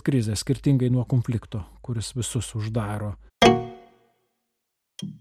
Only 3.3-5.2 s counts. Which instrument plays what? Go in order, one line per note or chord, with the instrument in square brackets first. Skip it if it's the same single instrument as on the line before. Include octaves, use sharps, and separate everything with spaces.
[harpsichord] A#3 F#4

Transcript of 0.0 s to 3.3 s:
krizė skirtingai nuo konflikto, kuris visus uždaro